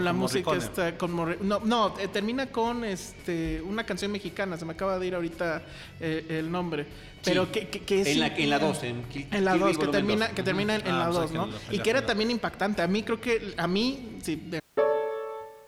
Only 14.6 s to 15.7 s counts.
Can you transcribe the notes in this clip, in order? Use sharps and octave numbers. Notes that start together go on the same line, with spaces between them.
A4 C#5 D5